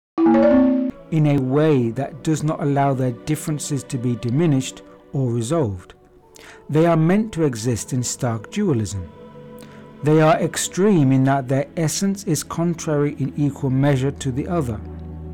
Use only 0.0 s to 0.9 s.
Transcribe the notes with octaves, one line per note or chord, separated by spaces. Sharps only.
E4
A#3
C#5
D5
C4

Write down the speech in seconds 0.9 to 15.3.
in a way that does not allow their differences to be diminished or resolved. They are meant to exist in stark dualism. They are extreme in that their essence is contrary in equal measure to the other.